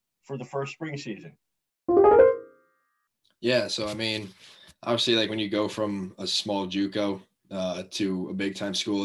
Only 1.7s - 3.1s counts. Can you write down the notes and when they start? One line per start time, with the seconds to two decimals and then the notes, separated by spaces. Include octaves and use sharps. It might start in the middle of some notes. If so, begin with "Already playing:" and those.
1.88 F4
1.97 G4
2.04 G#4
2.11 A#4
2.19 C5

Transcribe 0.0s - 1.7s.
for the first spring season?